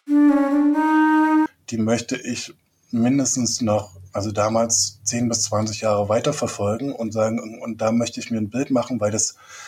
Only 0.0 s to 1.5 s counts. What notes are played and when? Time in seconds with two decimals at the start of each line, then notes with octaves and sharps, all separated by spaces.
0.08 D4
0.29 C#4
0.50 D4
0.72 D#4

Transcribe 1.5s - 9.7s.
die möchte ich mindestens noch, also damals 10 bis 20 Jahre weiterverfolgen und sagen, und, da möchte ich mir ein Bild machen, weil das,